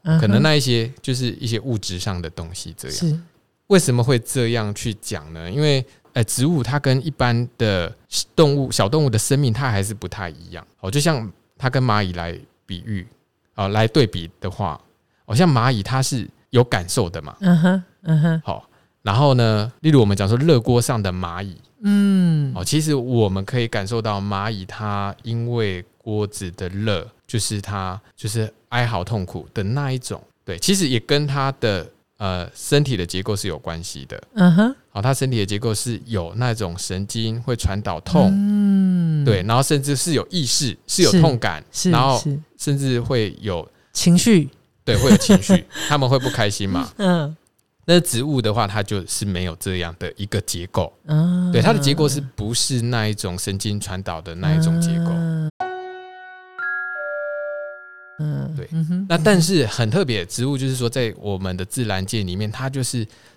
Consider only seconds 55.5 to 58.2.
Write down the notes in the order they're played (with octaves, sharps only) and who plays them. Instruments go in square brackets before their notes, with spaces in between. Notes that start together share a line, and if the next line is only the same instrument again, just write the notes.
[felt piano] F#4
[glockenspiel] F6 G#6
[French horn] D5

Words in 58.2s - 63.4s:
对，那但是很特别，植物就是说，在我们的自然界里面，它就是